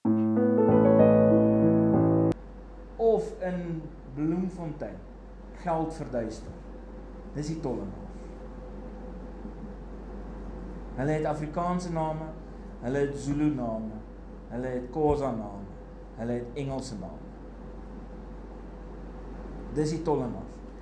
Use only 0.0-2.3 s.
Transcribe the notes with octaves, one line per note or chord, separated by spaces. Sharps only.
A2
B3
A4
A1 B4
C#5
A1 B4 D#5
E3
E3
A1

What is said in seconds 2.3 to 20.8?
of in Bloemfontein geld verduister Dis die tollenaars. Hulle het Afrikaanse name, hulle het Zulu name, hulle het Khoza name, hulle het Engelse name. Dis die tollenaars.